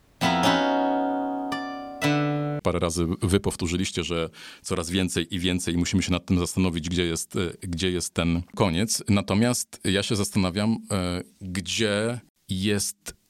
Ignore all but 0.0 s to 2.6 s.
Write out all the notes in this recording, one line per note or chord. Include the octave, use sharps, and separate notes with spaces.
F2 B3 E4 F4 E5 A#5
C#4 D#4 F4 F#4 B4
D5
D3 B4 E5